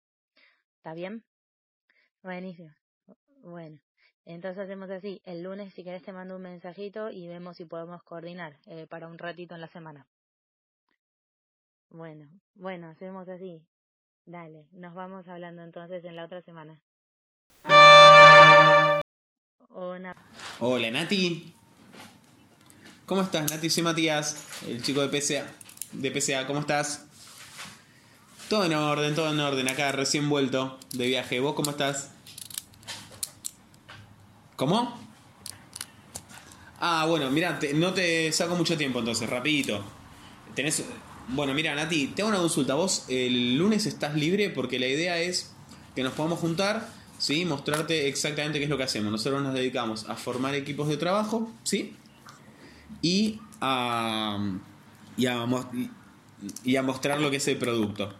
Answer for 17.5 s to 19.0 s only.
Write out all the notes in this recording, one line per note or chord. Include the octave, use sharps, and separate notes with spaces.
D#3 D5